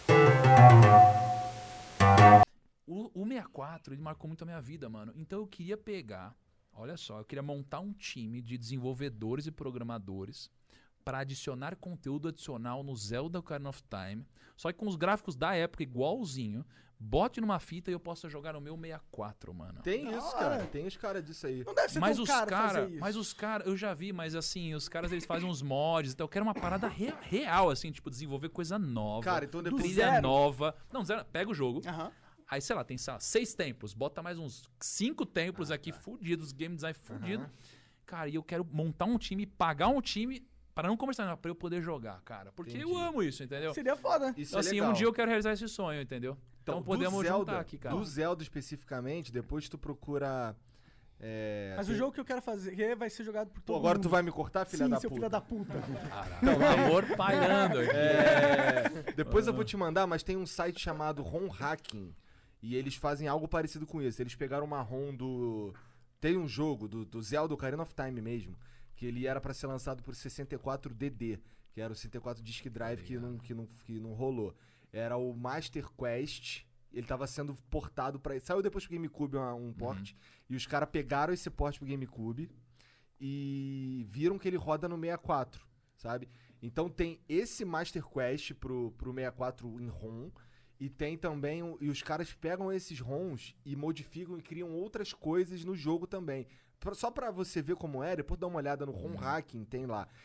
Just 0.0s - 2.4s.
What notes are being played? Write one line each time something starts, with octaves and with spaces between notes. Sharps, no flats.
D3 E3
C3
C3
B2
A#2
G#2
G2
G#2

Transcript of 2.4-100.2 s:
o, o 64, ele marcou muito a minha vida, mano. Então eu queria pegar, olha só, eu queria montar um time de desenvolvedores e programadores para adicionar conteúdo adicional no Zelda Ocarina of Time, só que com os gráficos da época igualzinho, bote numa fita e eu possa jogar no meu 64, mano. Tem Da isso, hora. cara. Tem os caras disso aí. Não deve ser Mas tão os caro cara, fazer isso. mas os caras, eu já vi, mas assim, os caras eles fazem uns mods, então eu quero uma parada re- real assim, tipo desenvolver coisa nova. Cara, então depois- trilha zero? nova. Não, zero, pega o jogo. Aham. Aí, sei lá, tem sei lá, seis templos. Bota mais uns cinco templos Ah, aqui tá. fudidos, game design fudido. Cara, e eu quero montar um time, pagar um time para não começar, pra eu poder jogar, cara. Porque eu amo isso, entendeu? Seria foda. Isso Então, é assim, legal. um dia eu quero realizar esse sonho, entendeu? Então, do podemos Zelda, juntar aqui, cara. Do Zelda especificamente, depois tu procura. é, Mas o jogo que eu quero fazer vai ser jogado por todo Pô, agora mundo. tu vai me cortar, filha Sim, da seu puta? filho da puta. Então, amor pairando aqui. É, depois eu vou te mandar, mas tem um site chamado ROM Hacking. E eles fazem algo parecido com isso. Eles pegaram uma ROM do. Tem um jogo do, do Zelda Ocarina of Time mesmo. Que ele era pra ser lançado por 64DD. Que era o 64 Disk Drive que não, que, não, que não rolou. Era o Master Quest. Ele tava sendo portado pra. Saiu depois pro GameCube uma- um port. E os caras pegaram esse port pro GameCube e viram que ele roda no 64, sabe? Então tem esse Master Quest pro, pro 64 em ROM e tem também e os caras pegam esses ROMs e modificam e criam outras coisas no jogo também. Só pra você ver como é, depois dá uma olhada no ROM Hacking, tem lá.